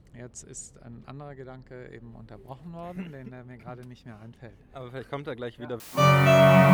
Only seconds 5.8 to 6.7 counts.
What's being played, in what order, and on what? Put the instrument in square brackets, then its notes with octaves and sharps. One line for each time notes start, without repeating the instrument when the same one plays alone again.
[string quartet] F#2 C#3 F#3 D5
E5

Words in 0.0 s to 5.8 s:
Jetzt ist ein anderer Gedanke eben unterbrochen worden, den er mir gerade nicht mehr einfällt. Aber vielleicht kommt er gleich wieder, ja.